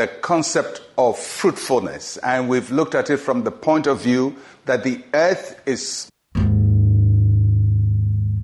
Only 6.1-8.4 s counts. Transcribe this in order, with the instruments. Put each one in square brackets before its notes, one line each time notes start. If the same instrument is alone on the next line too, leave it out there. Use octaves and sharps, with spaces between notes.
[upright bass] D#2 G#2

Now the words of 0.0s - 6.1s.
the concept of fruitfulness, and we've looked at it from the point of view that the earth is